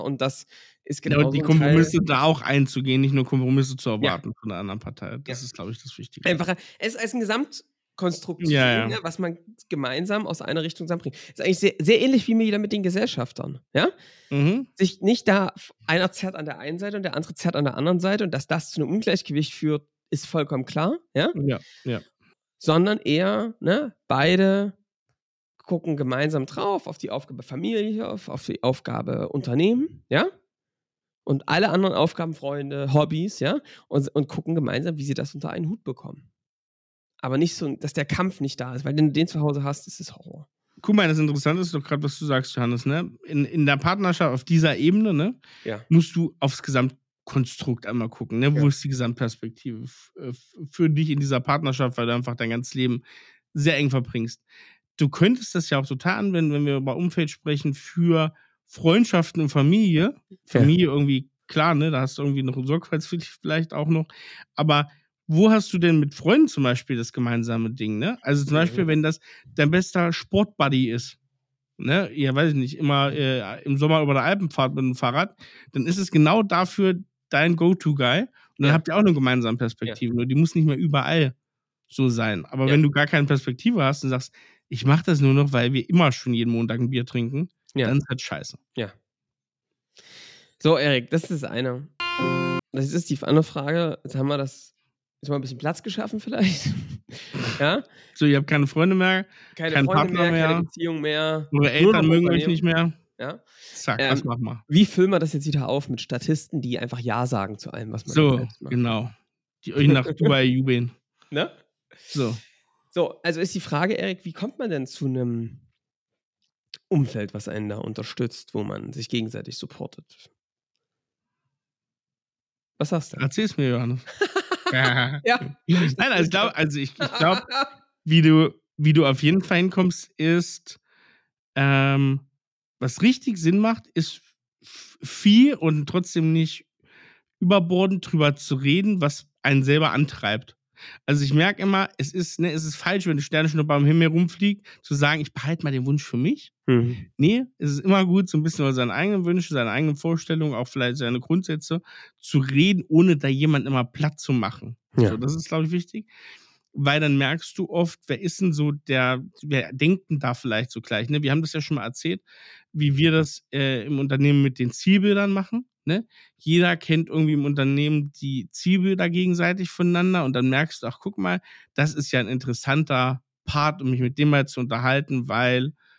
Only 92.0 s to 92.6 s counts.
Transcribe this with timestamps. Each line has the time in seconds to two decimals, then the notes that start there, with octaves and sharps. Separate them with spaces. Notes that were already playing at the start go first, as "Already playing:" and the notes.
Already playing: F4
92.19 C3 F3 C4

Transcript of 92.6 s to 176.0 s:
Das ist die andere Frage. Jetzt haben wir das Jetzt mal ein bisschen Platz geschaffen vielleicht. ja? So, ihr habt keine Freunde mehr, keine keinen Freunde Partner mehr, keine Beziehung mehr. Eure Eltern mögen euch nicht mehr. Ja? Zack, ähm, was machen wir? Wie füllen wir das jetzt wieder auf mit Statisten, die einfach Ja sagen zu allem, was man So, macht? genau. Die euch nach Dubai jubeln. Ne? So. So, also ist die Frage, Erik, wie kommt man denn zu einem Umfeld, was einen da unterstützt, wo man sich gegenseitig supportet? Was sagst du? Erzähl's mir, Johannes. ja. Nein, also ich glaube, also ich, ich glaube, wie du, wie du auf jeden Fall hinkommst, ist, ähm, was richtig Sinn macht, ist viel und trotzdem nicht überbordend drüber zu reden, was einen selber antreibt. Also ich merke immer, es ist, ne, es ist falsch, wenn eine Sternschnuppe am Himmel rumfliegt, zu sagen, ich behalte mal den Wunsch für mich. Mhm. Nee, es ist immer gut, so ein bisschen über seine eigenen Wünsche, seine eigenen Vorstellungen, auch vielleicht seine Grundsätze zu reden, ohne da jemand immer platt zu machen. Ja. So, das ist, glaube ich, wichtig. Weil dann merkst du oft, wer ist denn so der, wer denkt denn da vielleicht so gleich? Ne? Wir haben das ja schon mal erzählt, wie wir das äh, im Unternehmen mit den Zielbildern machen. Ne? Jeder kennt irgendwie im Unternehmen die Zielbilder gegenseitig voneinander und dann merkst du, ach guck mal, das ist ja ein interessanter Part, um mich mit dem mal zu unterhalten, weil,